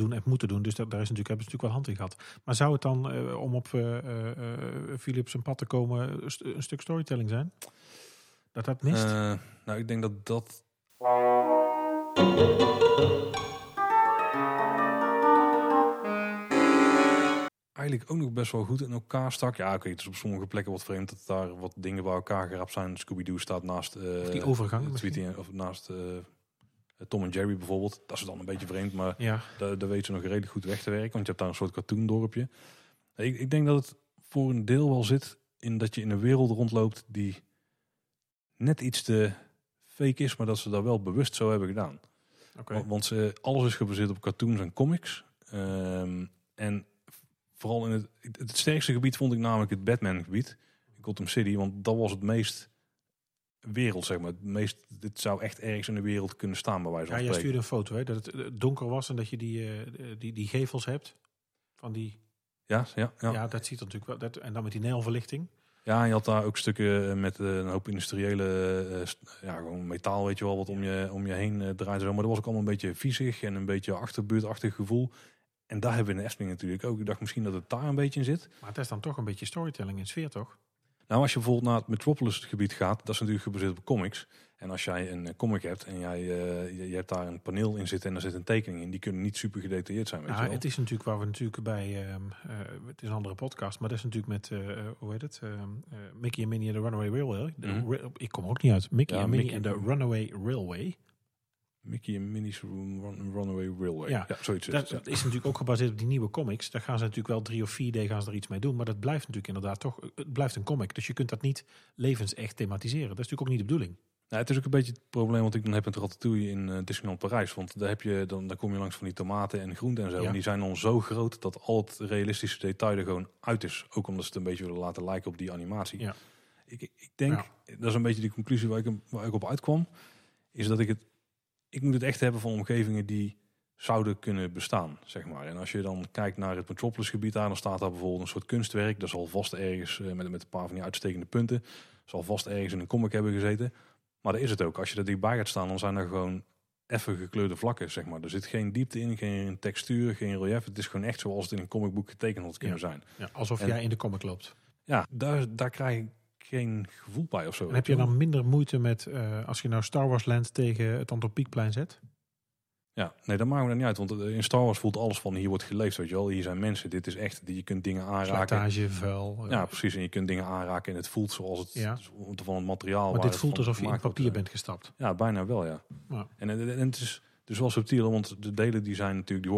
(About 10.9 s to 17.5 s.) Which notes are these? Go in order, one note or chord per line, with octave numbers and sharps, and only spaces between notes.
B2
D#4
F3 F#3 B3 C#4 F4
D#2 G#2 D#3
C4 F#4 B4 D5
A#4 B4
G#2 C#3
G5 C#6
G4
A4
C#5
D#5
C#3
A3
D5
A#4
D4
B3
A#3
C4
G#3
D3 G3 G#3 C#4 E4 G4 C5
C#5 F#5